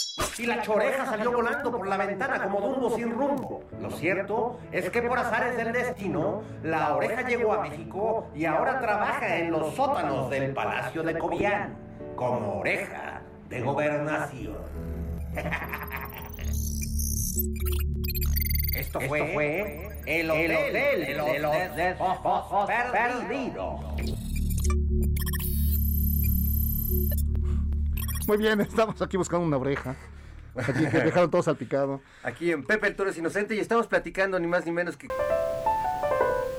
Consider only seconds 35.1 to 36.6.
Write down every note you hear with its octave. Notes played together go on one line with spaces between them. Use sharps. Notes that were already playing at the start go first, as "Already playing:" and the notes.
Already playing: C5
D5
E5
A5
F#5
D5
C5
B4
C5